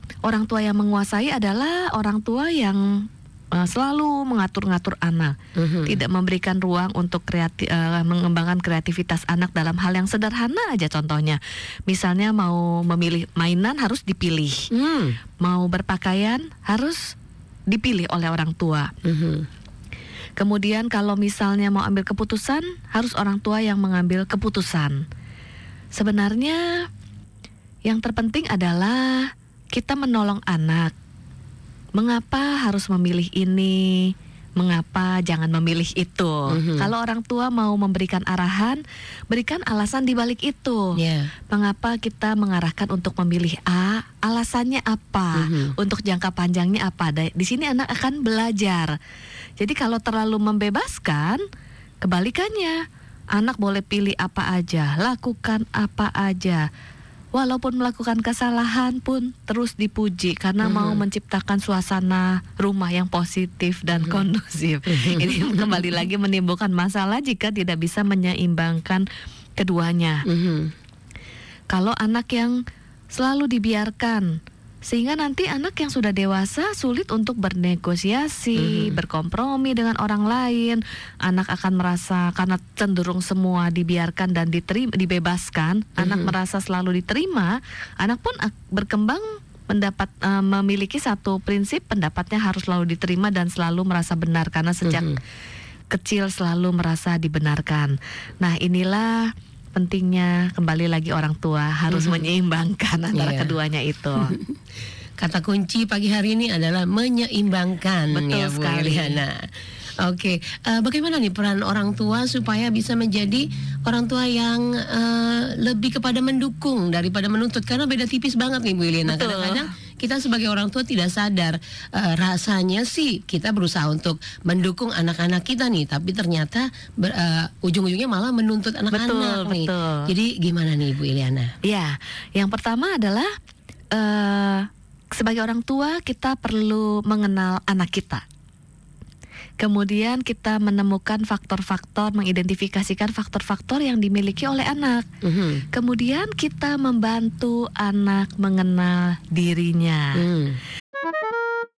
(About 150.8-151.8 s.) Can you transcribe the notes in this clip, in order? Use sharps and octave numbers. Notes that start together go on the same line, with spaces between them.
C#5
E4
D#5
A4
A#4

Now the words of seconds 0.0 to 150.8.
orang tua yang menguasai adalah orang tua yang eh, selalu mengatur-ngatur anak Mhm. tidak memberikan ruang untuk kreati- eh, mengembangkan kreativitas anak dalam hal yang sederhana aja contohnya. Misalnya mau memilih mainan harus dipilih, Hmm. mau berpakaian harus dipilih oleh orang tua. Mhm. Kemudian kalau misalnya mau ambil keputusan harus orang tua yang mengambil keputusan. Sebenarnya yang terpenting adalah kita menolong anak. Mengapa harus memilih ini? Mengapa jangan memilih itu? Mhm. Kalau orang tua mau memberikan arahan, berikan alasan di balik itu. Ya. Mengapa kita mengarahkan untuk memilih A? Alasannya apa? Mhm. Untuk jangka panjangnya apa? Di sini anak akan belajar. Jadi kalau terlalu membebaskan, kebalikannya, anak boleh pilih apa aja, lakukan apa aja. Walaupun melakukan kesalahan pun terus dipuji karena Mhm. mau menciptakan suasana rumah yang positif dan kondusif. Ini kembali lagi menimbulkan masalah jika tidak bisa menyeimbangkan keduanya Mhm. kalau anak yang selalu dibiarkan sehingga nanti anak yang sudah dewasa sulit untuk bernegosiasi, Mhm. berkompromi dengan orang lain. Anak akan merasa karena cenderung semua dibiarkan dan diterima, dibebaskan, anak Mhm. merasa selalu diterima, anak pun berkembang mendapat eh, memiliki satu prinsip pendapatnya harus selalu diterima dan selalu merasa benar karena sejak Mhm. kecil selalu merasa dibenarkan. Nah, inilah pentingnya kembali lagi orang tua harus Mhm. menyeimbangkan antara Iya. keduanya itu. Kata kunci pagi hari ini adalah menyeimbangkan Betul ya Bu sekali. Iliana. Oke, eh, bagaimana nih peran orang tua supaya bisa menjadi orang tua yang eh, lebih kepada mendukung daripada menuntut? Karena beda tipis banget nih Bu Iliana. Betul. Kadang-kadang kita sebagai orang tua tidak sadar eh, rasanya sih kita berusaha untuk mendukung anak-anak kita nih, tapi ternyata ber- eh, ujung-ujungnya malah menuntut anak-anak Betul, nih. betul. Jadi gimana nih Bu Iliana? Ya, yang pertama adalah eh sebagai orang tua kita perlu mengenal anak kita. Kemudian kita menemukan faktor-faktor, mengidentifikasikan faktor-faktor yang dimiliki oleh anak. Mhm. Kemudian kita membantu anak mengenal dirinya. Hmm.